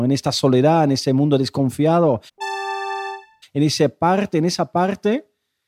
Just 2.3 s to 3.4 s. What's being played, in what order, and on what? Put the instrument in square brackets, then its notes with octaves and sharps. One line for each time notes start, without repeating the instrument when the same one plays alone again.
[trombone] G4 [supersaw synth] A5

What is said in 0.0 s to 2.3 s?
en esta soledad, en ese mundo desconfiado,